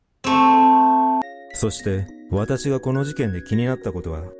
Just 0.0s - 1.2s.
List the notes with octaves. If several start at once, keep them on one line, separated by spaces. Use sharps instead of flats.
A3 C4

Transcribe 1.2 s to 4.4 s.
そして私がこの事件で気になったことは